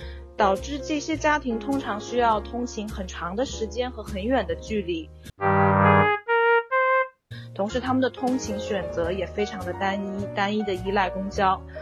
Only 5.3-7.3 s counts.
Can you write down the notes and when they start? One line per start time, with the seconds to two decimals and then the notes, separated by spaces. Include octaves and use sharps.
5.40 G2 D#3 G3 G4
5.84 G#4
6.28 A#4
6.71 C5